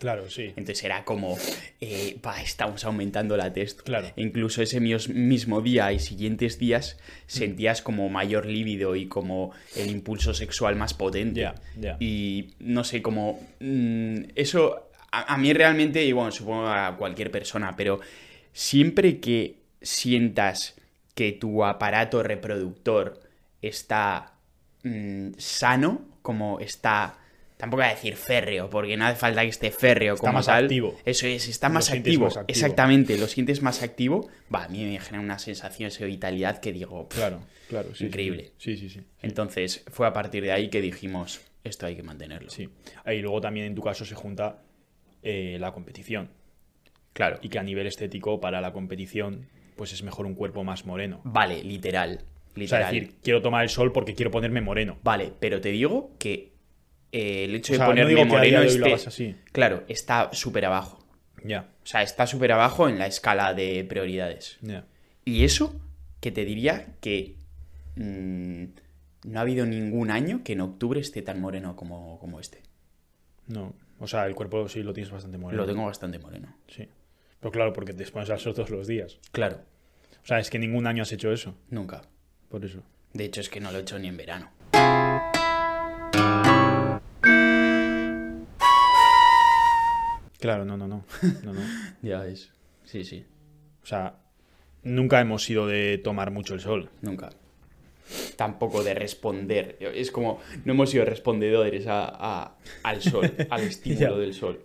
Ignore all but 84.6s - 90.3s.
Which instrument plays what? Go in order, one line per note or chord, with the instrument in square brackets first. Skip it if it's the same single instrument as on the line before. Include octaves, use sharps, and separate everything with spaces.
[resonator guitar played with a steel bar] C3 F4 G#4 [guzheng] E4 G#5
[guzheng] E4 [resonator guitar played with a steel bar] E5
[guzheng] G#2 G3
[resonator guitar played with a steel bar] C3 E4 C#5
[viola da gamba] A#3 E4 [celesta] G6 C#7
[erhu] B5 [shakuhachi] C#6
[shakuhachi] A#5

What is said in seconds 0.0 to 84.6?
Claro, sí. Entonces era como, eh, "Pa, estamos aumentando la testo. Claro. E incluso ese mismo día y siguientes días sentías como mayor líbido y como el impulso sexual más potente. Y no sé, como mm, eso a, a mí realmente, y bueno, supongo a cualquier persona, pero siempre que sientas que tu aparato reproductor está mm, sano, como está... Tampoco voy a decir férreo, porque no hace falta que esté férreo Está como más tal. activo. Eso es, está más activo. más activo. Exactamente, lo sientes más activo. Va, a mí me genera una sensación de vitalidad que digo, pff, Claro, claro. sí, Increíble. Sí, sí, sí. sí. Entonces fue a partir de ahí que dijimos, esto hay que mantenerlo. Sí. Y luego también en tu caso se junta eh, la competición. Claro. Y que a nivel estético, para la competición, pues es mejor un cuerpo más moreno. Vale, literal. O sea, Literal. decir, quiero tomar el sol porque quiero ponerme moreno. Vale, pero te digo que eh, el hecho O de sea, no ponerme día moreno hagas así. Claro, está súper abajo. Ya, O sea, está súper abajo en la escala de prioridades. ya. Y eso, que te diría que mm, no ha habido ningún año que en octubre esté tan moreno como, como este. No. O sea, el cuerpo sí lo tienes bastante moreno. Lo tengo bastante moreno. Sí. Pero claro, porque te expones al sol todos los días. Claro, O sea, es que ningún año has hecho eso. nunca. Por eso. De hecho, es que no lo he hecho ni en verano.